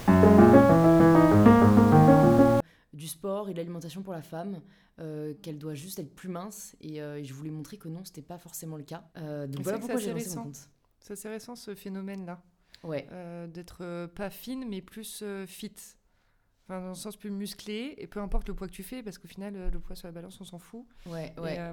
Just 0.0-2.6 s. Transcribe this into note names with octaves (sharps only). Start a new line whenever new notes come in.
F#2
G#3
A#2
C#4
E3
E4
E3
D#4
G#2
A#3
G#2
A#3
D#3
C#4
A#2
C#4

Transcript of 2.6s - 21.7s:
du sport et de l'alimentation pour la femme. qu'elle doit juste être plus mince et, je voulais montrer que non c'était pas forcément le cas donc voilà pourquoi j'ai lancé mon compte c'est assez récent ce phénomène là Ouais. Euh, d'être euh, pas fine, mais plus euh, fit. Enfin, dans le sens plus musclé, et peu importe le poids que tu fais, parce qu'au final, le poids sur la balance, on s'en fout. Ouais, ouais.